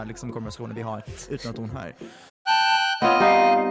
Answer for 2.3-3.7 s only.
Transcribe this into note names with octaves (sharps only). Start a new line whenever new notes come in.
G5 A5 F#6
B3 C4 F4 C#5 D#5
G3 D#4 F5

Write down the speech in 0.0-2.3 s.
liksom, konversationer vi har utan att hon hör.